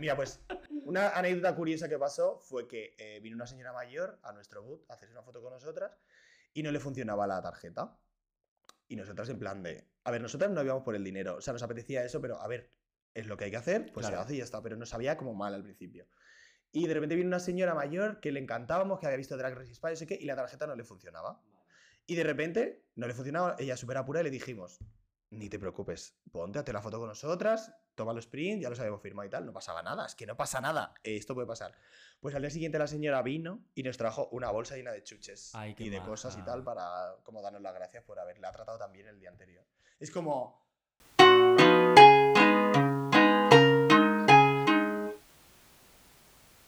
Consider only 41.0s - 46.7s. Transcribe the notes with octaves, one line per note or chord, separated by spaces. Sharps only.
A#2 F#4 F#5
F3 B3 D#4
C#3 G#4 G#5
G#3 B3 D#4
C#3
G#3 B3 D#4
C#3 A#4 A#5
G#3 D#4
C#3 G#4 G#5
G#3 D#4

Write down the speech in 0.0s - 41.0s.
Mira, pues una anécdota curiosa que pasó fue que eh, vino una señora mayor a nuestro boot a hacerse una foto con nosotras y no le funcionaba la tarjeta. Y nosotras en plan de, a ver, nosotras no íbamos por el dinero, o sea, nos apetecía eso, pero a ver, es lo que hay que hacer, pues Claro. se hace y ya está, pero nos sabía como mal al principio. Y de repente vino una señora mayor que le encantábamos, que había visto Drag Race España, no sé qué, y la tarjeta no le funcionaba. Y de repente no le funcionaba, ella súper apura y le dijimos, ni te preocupes, ponte, hazte la foto con nosotras, toma los prints, ya los habíamos firmado y tal, no pasaba nada, es que no pasa nada, esto puede pasar. Pues al día siguiente la señora vino y nos trajo una bolsa llena de chuches Ay, y de maja. cosas y tal para como darnos las gracias por haberla tratado tan bien el día anterior. Es como,